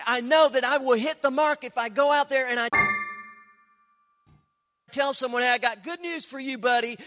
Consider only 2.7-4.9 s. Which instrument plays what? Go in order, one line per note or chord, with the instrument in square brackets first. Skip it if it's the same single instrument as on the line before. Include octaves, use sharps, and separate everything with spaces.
[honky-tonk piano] D6 A6 C7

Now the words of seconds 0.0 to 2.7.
I know that I will hit the mark if I go out there and I